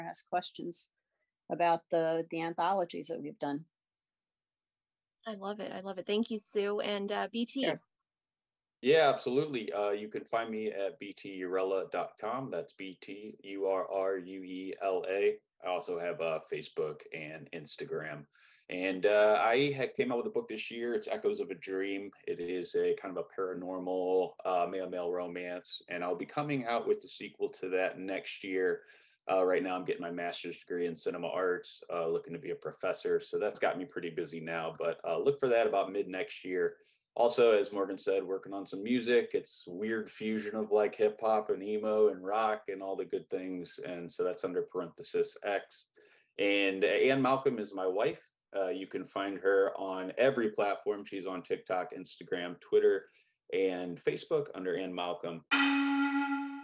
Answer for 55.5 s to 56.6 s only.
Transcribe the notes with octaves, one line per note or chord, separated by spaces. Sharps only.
C#4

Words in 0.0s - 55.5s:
has questions about the the anthologies that we've done. I love it. I love it. Thank you, Sue and uh, BT. Yeah. Yeah, absolutely. Uh, you can find me at bturruela.com. That's B T U R R U E L A. I also have uh, Facebook and Instagram. And uh, I had came out with a book this year. It's Echoes of a Dream. It is a kind of a paranormal uh, male male romance, and I'll be coming out with the sequel to that next year. Uh, right now, I'm getting my master's degree in cinema arts, uh, looking to be a professor. So that's got me pretty busy now. But uh, look for that about mid next year. Also, as Morgan said, working on some music. It's weird fusion of like hip hop and emo and rock and all the good things. And so that's under parenthesis X. And Anne Malcom is my wife. Uh, you can find her on every platform. She's on TikTok, Instagram, Twitter, and Facebook under Anne Malcom.